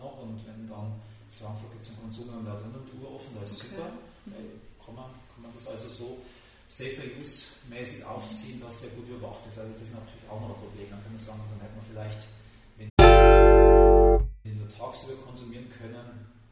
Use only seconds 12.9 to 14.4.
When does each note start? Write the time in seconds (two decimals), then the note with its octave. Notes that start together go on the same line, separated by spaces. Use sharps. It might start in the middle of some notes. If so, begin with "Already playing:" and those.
12.99 G1 G3 F4 A4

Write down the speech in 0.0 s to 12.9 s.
noch. Und wenn dann Frankfurt gibt es einen Konsumraum da drin um die Uhr offen, da ist okay. super. Kann man, kann man das also so safer use mäßig aufziehen, dass der gut überwacht ist. Also das ist natürlich auch noch ein Problem. Dann kann man sagen, dann hätte man vielleicht, wenn